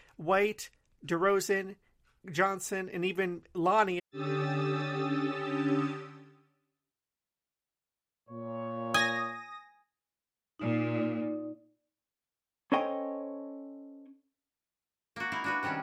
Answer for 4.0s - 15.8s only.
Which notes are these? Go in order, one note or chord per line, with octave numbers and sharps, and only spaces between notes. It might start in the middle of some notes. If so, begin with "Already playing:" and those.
D3 C#4 G4 D#6 E6 A6
A#2 C#5
G#5 D#6 A#6
A#2 D#4 D5
C#4 A4 C5 C#5 D#5 G5
A#3 F#4
D#4 E4 F5
D4 F#4 B4
C3 D#3 G3 C#4 D4